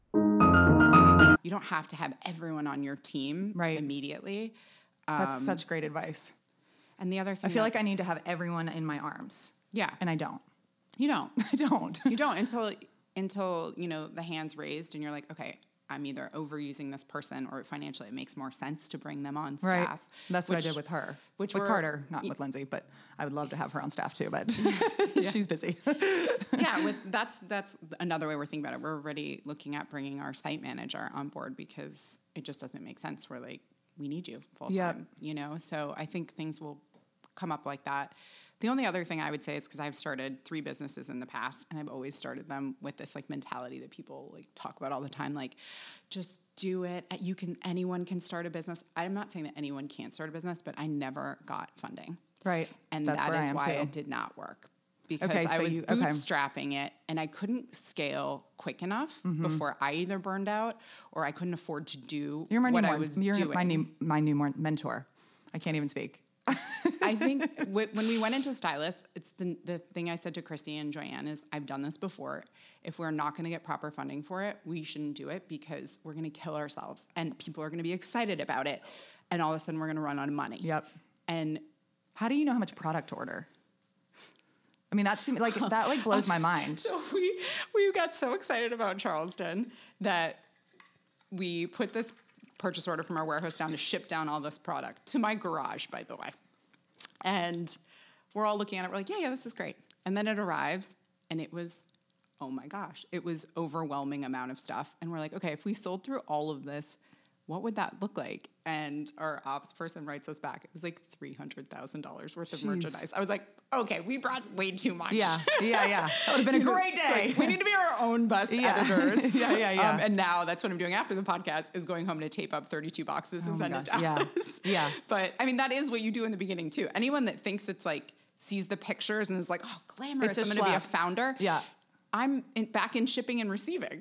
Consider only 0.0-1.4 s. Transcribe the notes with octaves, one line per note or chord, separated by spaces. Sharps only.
G#3 D#4
F2 D#6
F6
D#3 A#3 D#4
F6
F2 D#6
D#3 A#3 D#4 F6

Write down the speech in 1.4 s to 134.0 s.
You don't have to have everyone on your team Right. immediately. That's um, such great advice. And the other thing I feel that- like I need to have everyone in my arms. Yeah. And I don't. you don't. I don't. you don't until until you know the hands raised and you're like okay i'm either overusing this person or financially it makes more sense to bring them on staff. Right. That's what I did with her. which with we're- Carter, not y- with Lindsay, but I would love to have her on staff too, but she's busy. yeah with that's that's another way we're thinking about it we're already looking at bringing our site manager on board because it just doesn't make sense we're like we need you full Yep. time you know so i think things will come up like that the only other thing i would say is because i've started three businesses in the past and i've always started them with this like mentality that people like talk about all the time like just do it uh, you can anyone can start a business i'm not saying that anyone can't start a business but i never got funding Right. and That's that is why too. it did not work because Okay, I so was you- okay. bootstrapping it and I couldn't scale quick enough mm-hmm. before I either burned out or I couldn't afford to do You're my what new, I was you're doing. my new my new mentor. I can't even speak. I think wh- when we went into stylist, it's the, the thing I said to Christy and Joanne is I've done this before. If we're not going to get proper funding for it, we shouldn't do it because we're going to kill ourselves and people are going to be excited about it. And all of a sudden we're going to run out of money. Yep. And How do you know how much product to order? I mean, that seems like that like blows my mind. So we we got so excited about Charleston that we put this purchase order from our warehouse down to ship down all this product to my garage, by the way. And we're all looking at it, we're like, yeah, yeah, this is great. And then it arrives and it was, oh my gosh, it was overwhelming amount of stuff. And we're like, okay, if we sold through all of this, what would that look like? And our ops person writes us back. It was like $300,000 worth of Jeez. merchandise. I was like, okay, we brought way too much. Yeah, yeah, yeah. That would have been a great day. like, we need to be our own best Yeah. editors. Yeah, yeah, yeah. Um, and now that's what I'm doing after the podcast is going home to tape up 32 boxes and Oh my send it to yeah, us. yeah. But I mean, that is what you do in the beginning too. Anyone that thinks it's like sees the pictures and is like, oh, glamorous, I'm going to be a founder. Yeah. I'm in, back in shipping and receiving.